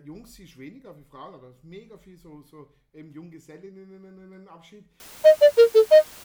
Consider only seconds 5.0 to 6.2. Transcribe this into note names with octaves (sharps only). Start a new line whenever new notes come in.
D#5
D5
A#4
A4
D#5